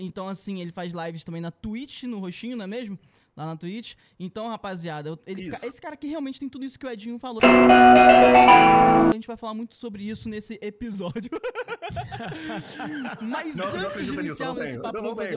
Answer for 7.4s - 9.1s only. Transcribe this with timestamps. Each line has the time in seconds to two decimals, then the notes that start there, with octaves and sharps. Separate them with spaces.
7.43 B2 F#3 B3 C5 E5
7.69 D#5 F#5
7.95 D#5 F#5
8.09 C5 E5
8.22 B4 D#5
8.34 F#5 A5
8.48 B1 A2 E3 G5 B5